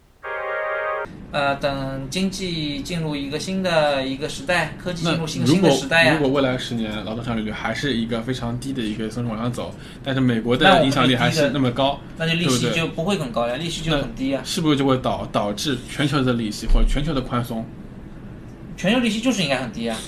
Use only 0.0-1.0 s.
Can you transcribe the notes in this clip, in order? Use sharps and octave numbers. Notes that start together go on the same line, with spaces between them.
G4 G#4 A#4 C5 C#5 D#5